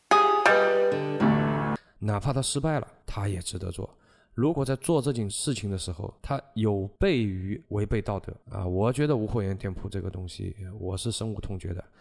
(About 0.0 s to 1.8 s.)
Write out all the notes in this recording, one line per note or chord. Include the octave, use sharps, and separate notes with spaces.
G4 G#4
G3 B4 D5 D#5
D3
A1 D2 D3 A3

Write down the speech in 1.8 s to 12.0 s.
哪怕他失败了，他也值得做。如果在做这件事情的时候，它有悖于违背道德啊，我觉得无货源店铺这个东西，我是深恶痛绝的。